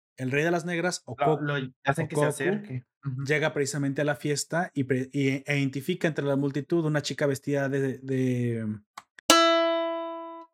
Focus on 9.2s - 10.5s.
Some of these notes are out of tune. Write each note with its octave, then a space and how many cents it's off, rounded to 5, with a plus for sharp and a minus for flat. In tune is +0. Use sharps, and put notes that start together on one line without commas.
E4 +15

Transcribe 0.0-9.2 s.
El rey de las negras, o Lo, lo hacen que se Goku. Llega precisamente a la fiesta y, e identifica entre la multitud una chica vestida de, de,